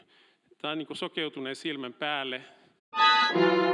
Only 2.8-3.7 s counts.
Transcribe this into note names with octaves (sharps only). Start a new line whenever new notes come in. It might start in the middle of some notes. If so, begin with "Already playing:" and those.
A5 D#6 F#6 G#6 B6
E3 F#3 F4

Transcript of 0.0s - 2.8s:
tai niin kuin sokeutuneen silmän päälle